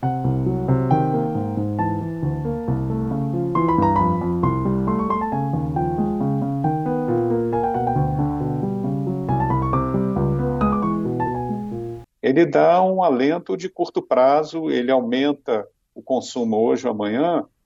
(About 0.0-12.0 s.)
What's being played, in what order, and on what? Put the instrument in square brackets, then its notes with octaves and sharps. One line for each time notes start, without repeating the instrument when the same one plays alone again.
[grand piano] C3 F#5
C2
F#3
C3
D#3 G5
A#3
G#2
G#2
E3 A5
E3
D2
A#3
C2
A3
C#3
F3
E3 C6
B5
G2 A#5
F2 B5
F2
C2 C6
G3
A3 C6
C#6
A3 C6
A5
C#3 G#5
D#2
F3 G5
G#3
C#3
C#3
D#3 G5
B3
A#2
A#3
A#3 G#5
G5
B2 F#5
G5
D2
D3
B2
G3
C#3
F#3
C2 G#5
A5
C2 B5
C#6
C3 D6
G3
C#2
B3
G#3 D#6
D6
E3 C#6
B2
A5
B2
G#5
G#3
A#2